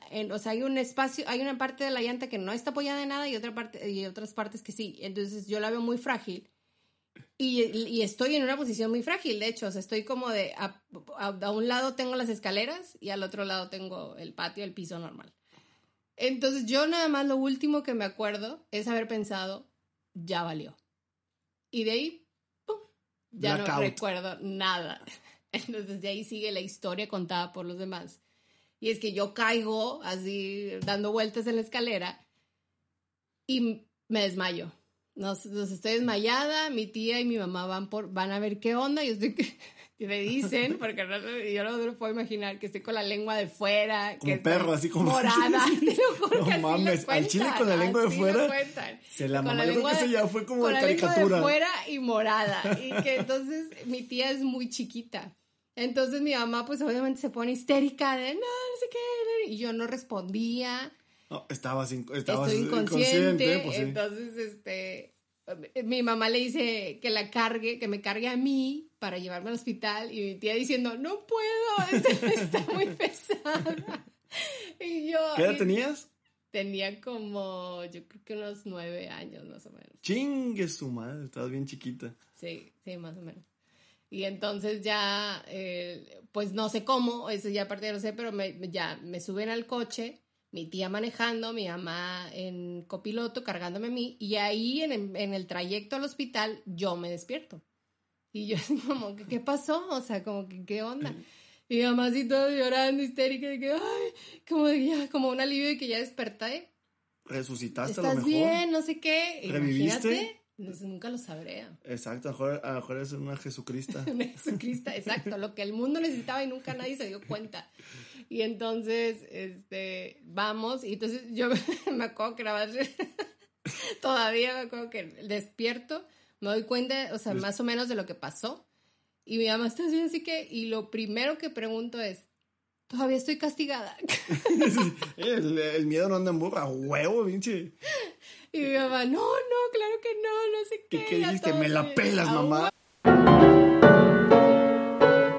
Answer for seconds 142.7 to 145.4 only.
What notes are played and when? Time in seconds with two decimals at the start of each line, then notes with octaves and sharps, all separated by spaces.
143.05 E2 F3 A3 F#4 F6
143.27 D2 C#3 F3 D5 F#5 C6
143.40 E4 G4 C#5
143.82 D#2 F#3 G#3 A3 D5 F#6
144.31 A#3 C#4 A4
145.00 C#4 A4 B4 C#5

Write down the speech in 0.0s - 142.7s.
En- o sea, hay un espacio, hay una parte de la llanta que no está apoyada en nada y otra parte y otras partes que sí. Entonces yo la veo muy frágil. Y, y estoy en una posición muy frágil, de hecho, o sea, estoy como de, a, a- a un lado tengo las escaleras y al otro lado tengo el patio, el piso normal. Entonces yo nada más lo último que me acuerdo es haber pensado, ya valió. Y de ahí, ¡pum! ya no recuerdo nada. Entonces de ahí sigue la historia contada por los demás. Y es que yo caigo así dando vueltas en la escalera y me desmayo. Nos, nos estoy desmayada, mi tía y mi mamá van por van a ver qué onda, yo estoy que me dicen, porque no, yo no me lo puedo imaginar, que estoy con la lengua de fuera, Como que perro, así como- morada, te lo juro No mames, al chile con la lengua de fuera, se la mamá, yo creo que eso ya fue como con de la lengua caricatura. de fuera y morada, y que entonces mi tía es muy chiquita. Entonces mi mamá pues obviamente se pone histérica de no, no sé qué, y yo no respondía. No, estabas, inc- estabas Estoy inconsciente, pues sí. entonces este mi mamá le dice que la cargue, que me cargue a mí para llevarme al hospital y mi tía diciendo, "No puedo, está muy pesada." Y yo ¿Qué edad tenías? Tenía como yo creo que unos nueve años más o menos. Chingue su madre, estabas bien chiquita. Sí, sí, más o menos. Y entonces ya, eh, pues no sé cómo, eso ya aparte lo sé, pero me, ya me suben al coche, mi tía manejando, mi mamá en copiloto cargándome a mí, y ahí en, el- en el trayecto al hospital yo me despierto. Y yo así como, ¿qué pasó? O sea, como que, ¿qué onda? Y mi mamá así todo llorando, histérica, de que, ay, como, de ya, como un alivio de que ya desperté. Resucitaste a lo ¿Estás mejor. bien? No sé qué. ¿Reviviste? Imagínate. Entonces, nunca lo sabré. Exacto, a lo mejor, a lo mejor es una Jesucrista. Una Jesucristo, exacto, lo que el mundo necesitaba y nunca nadie se dio cuenta. Y entonces, este, vamos, y entonces yo me acuerdo que era todavía me acuerdo que despierto, me doy cuenta, o sea, más o menos de lo que pasó. Y mi mamá está así, así que, y lo primero que pregunto es, todavía estoy castigada. el, el miedo no anda en boca, huevo, pinche. Y mi mamá, no, no, claro que no, no sé qué. ¿Y qué dijiste? Me la bien". pelas, A mamá.